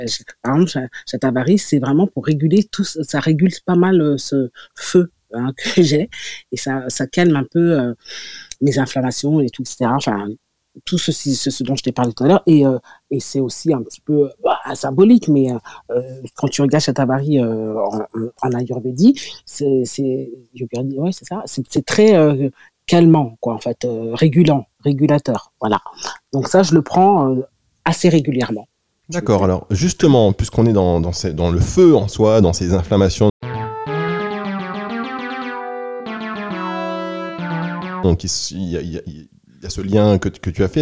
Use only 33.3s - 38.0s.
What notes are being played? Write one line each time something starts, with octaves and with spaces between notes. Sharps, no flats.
B2 A4
A2
D3 G#4
D#3
E3
F3
G#3
G#3 G4
G3
F#3
G#3
A#3
C4
B3
C4
B3
A3 F4
A3
G#3
F#3 E4
F3 D4
E3
F3
F#3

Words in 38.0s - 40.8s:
donc il, y a ce lien que, que tu as fait.